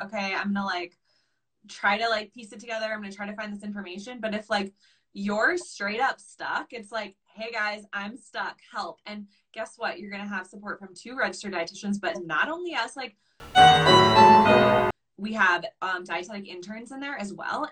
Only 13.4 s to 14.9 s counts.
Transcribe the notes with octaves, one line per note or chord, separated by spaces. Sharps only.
F#1 E2 D#3 F#5
A2 F#3 C#4 E4 B5
G#1 G#2 F#3 A3 A5
B1 B2 G#3 B3 D#5